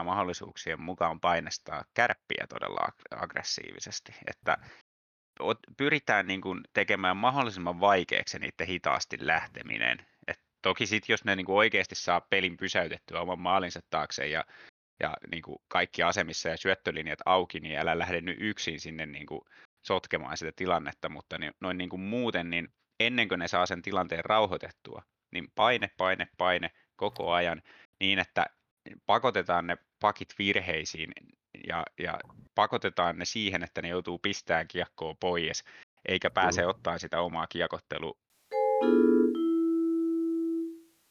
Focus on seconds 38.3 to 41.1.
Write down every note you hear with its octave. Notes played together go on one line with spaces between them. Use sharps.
A4 C5 G#5
B3 D4 E4 F4 G#4 A4
E4